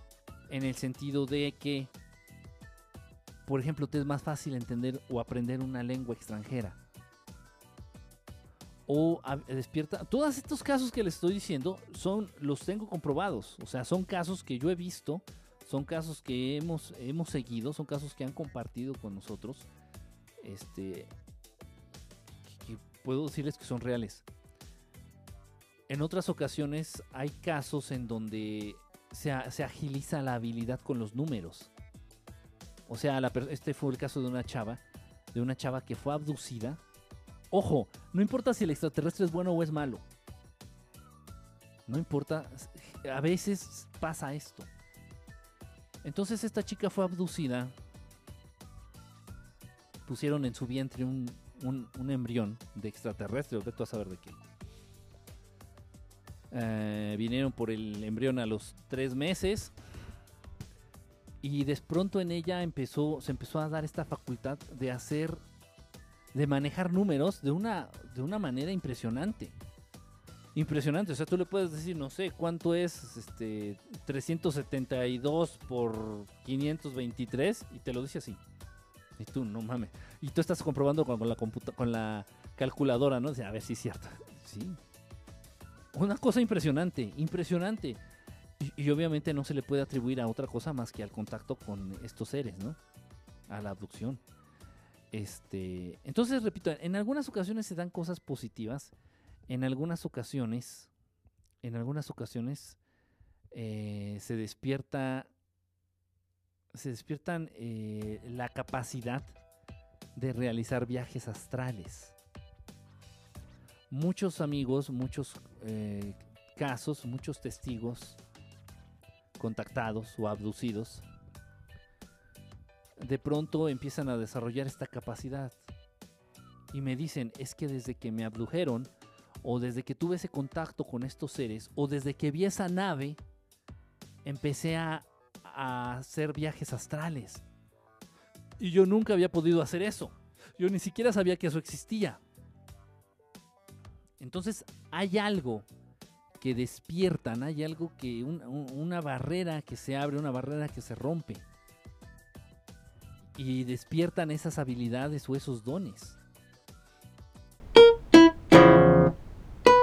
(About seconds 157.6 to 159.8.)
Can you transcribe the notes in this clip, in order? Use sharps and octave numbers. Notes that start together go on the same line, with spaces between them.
A#4
E4
E2 C#3 F3 E4
B4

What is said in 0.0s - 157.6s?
en el sentido de que, por ejemplo, te es más fácil entender o aprender una lengua extranjera. O despierta. Todos estos casos que les estoy diciendo son los tengo comprobados. O sea, son casos que yo he visto, son casos que hemos, hemos seguido, son casos que han compartido con nosotros. Este. que- puedo decirles que son reales. En otras ocasiones hay casos en donde se, se agiliza la habilidad con los números. O sea, este fue el caso de una chava, de una chava que fue abducida. Ojo, no importa si el extraterrestre es bueno o es malo. No importa, a veces pasa esto. Entonces esta chica fue abducida. Pusieron en su vientre un, un- embrión de extraterrestre, o tú a saber de qué. Eh, vinieron por el embrión a los tres meses. Y de pronto en ella empezó, se empezó a dar esta facultad de hacer, de manejar números de una, de una manera impresionante. Impresionante, o sea, tú le puedes decir, no sé, cuánto es este 372 por 523 y te lo dice así. Y tú, no mames. Y tú estás comprobando con, la computa con la calculadora, ¿no? Sea, a ver si es cierto. Sí. Una cosa impresionante, impresionante. Y, y obviamente no se le puede atribuir a otra cosa más que al contacto con estos seres, ¿no? A la abducción. Este, entonces, repito, en algunas ocasiones se dan cosas positivas, en algunas ocasiones, en algunas ocasiones eh, se despierta, se despiertan eh, la capacidad de realizar viajes astrales. Muchos amigos, muchos eh, casos, muchos testigos contactados o abducidos, de pronto empiezan a desarrollar esta capacidad. Y me dicen, es que desde que me abdujeron, o desde que tuve ese contacto con estos seres, o desde que vi esa nave, empecé a, hacer viajes astrales. Y yo nunca había podido hacer eso. Yo ni siquiera sabía que eso existía. Entonces hay algo que despiertan, hay algo que, un- un- una barrera que se abre, una barrera que se rompe. Y despiertan esas habilidades o esos dones.